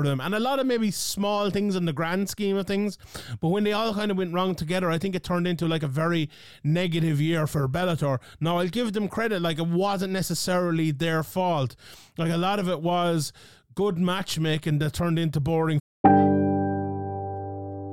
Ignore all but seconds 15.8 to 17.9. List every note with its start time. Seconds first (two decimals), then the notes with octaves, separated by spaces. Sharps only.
16.04 G2 D3 G3 D4 G5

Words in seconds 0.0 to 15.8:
them. And a lot of maybe small things in the grand scheme of things. But when they all kind of went wrong together, I think it turned into like a very negative year for Bellator. Now, I'll give them credit, like it wasn't necessarily their fault. Like a lot of it was good matchmaking that turned into boring